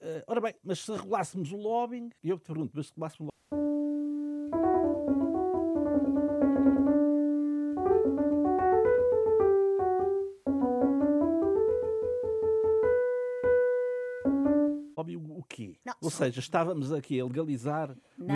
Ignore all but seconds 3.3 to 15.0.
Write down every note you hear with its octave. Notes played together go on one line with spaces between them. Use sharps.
D4
E4
F#4
E4
D4
D4
C#4
E4
F#4
E4
D4
D4
C#4
C#4
D4
D4
C#4
C#4
C#4
C#4
D4
F#4
G4
A4
C#4
D4
D4
F#4
F#4
A4
B4
B4
A4
A4
G4
F#4
G4
C#4
B3
C#4
D4
E4
G4
A4
B4
A4
B4
A4
A4
A4
B4
B4
C#4
D4